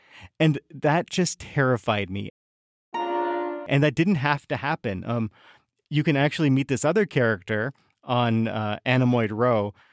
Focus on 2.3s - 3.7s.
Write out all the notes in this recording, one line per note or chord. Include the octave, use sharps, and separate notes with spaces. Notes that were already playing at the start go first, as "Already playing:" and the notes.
C#3 D4 F4 A#5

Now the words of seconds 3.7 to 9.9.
And that didn't have to happen. Um, you can actually meet this other character on uh, Animoid Row